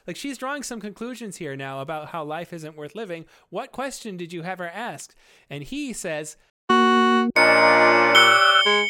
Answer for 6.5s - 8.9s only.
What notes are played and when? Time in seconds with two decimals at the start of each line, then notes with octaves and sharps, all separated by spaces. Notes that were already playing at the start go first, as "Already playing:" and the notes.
6.70 A#3 F#4
7.36 A#2 F3 C#4 D4 D#5 A#5 C#7
8.15 G4 C#5 D5 E6 F#6 C#7 G7
8.66 G#3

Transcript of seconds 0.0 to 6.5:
Like she's drawing some conclusions here now about how life isn't worth living. What question did you have her ask? And he says